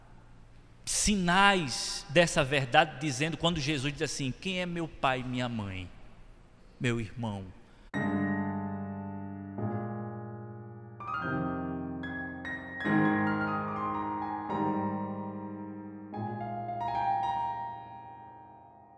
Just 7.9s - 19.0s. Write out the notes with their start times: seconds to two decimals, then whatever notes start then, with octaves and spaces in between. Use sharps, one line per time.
7.94 G2 D3 G#3 A#6
9.58 A#2 G#3
11.00 D6
11.08 D#6
11.14 F6
11.21 F2 C3 D#3 G6
12.03 G#6
12.45 A#6
12.80 G#6
12.85 G#2 D#3 G#3 A#6
13.05 G#6
13.27 F6
13.41 F6
13.47 D#6
13.68 D6
13.76 C6
13.85 D6
13.94 A#5
14.22 G#5
14.49 G#2 D#3 G3 A#5
16.13 A#2 G#3 G#5
16.40 F5
16.68 F5
16.81 A#5
16.88 G#5
16.95 G5
17.23 A#5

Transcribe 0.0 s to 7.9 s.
sinais dessa verdade, dizendo, quando Jesus diz assim: Quem é meu pai e minha mãe? Meu irmão,